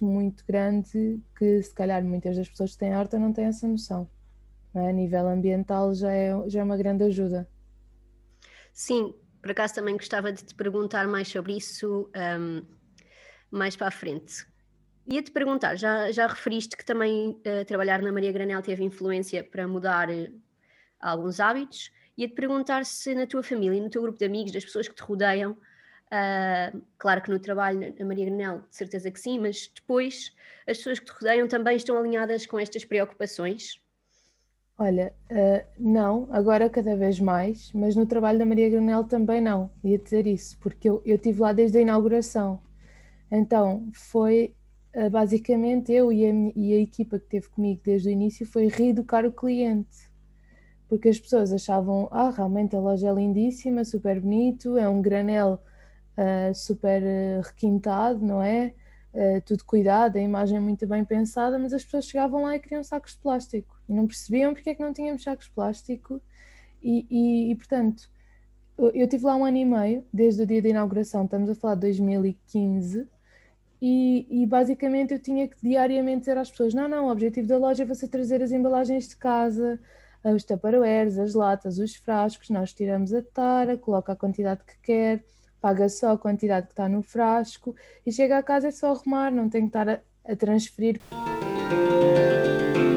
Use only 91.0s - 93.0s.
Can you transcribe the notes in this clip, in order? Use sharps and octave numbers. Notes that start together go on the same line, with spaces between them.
A#3
E4 A4
G3
D4 G4 A#4
F3
A#3 D4
D3
A3 D4 G4
A3
D4 G4
D3
F3 A3 C4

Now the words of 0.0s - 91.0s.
muito grande que se calhar muitas das pessoas que têm horta não têm essa noção. É? A nível ambiental já é, já é uma grande ajuda. Sim, por acaso também gostava de te perguntar mais sobre isso um, mais para a frente. Ia-te perguntar, já, já referiste que também uh, trabalhar na Maria Granel teve influência para mudar alguns hábitos, ia-te perguntar se na tua família, no teu grupo de amigos, das pessoas que te rodeiam, uh, claro que no trabalho, na Maria Granel, de certeza que sim, mas depois as pessoas que te rodeiam também estão alinhadas com estas preocupações? Olha, uh, não, agora cada vez mais, mas no trabalho da Maria Granel também não, ia dizer isso, porque eu, eu estive lá desde a inauguração. Então, foi uh, basicamente eu e a, e a equipa que esteve comigo desde o início foi reeducar o cliente porque as pessoas achavam, ah, realmente a loja é lindíssima, super bonito, é um granel uh, super uh, requintado, não é? Uh, tudo cuidado, a imagem muito bem pensada, mas as pessoas chegavam lá e queriam sacos de plástico e não percebiam porque é que não tínhamos sacos de plástico e, e, e portanto, eu, eu tive lá um ano e meio, desde o dia da inauguração, estamos a falar de 2015, e, e, basicamente eu tinha que diariamente dizer às pessoas: não, não, o objetivo da loja é você trazer as embalagens de casa, os taparoeiros, as latas, os frascos, nós tiramos a tara, coloca a quantidade que quer, paga só a quantidade que está no frasco e chega a casa é só arrumar, não tem que estar a, a transferir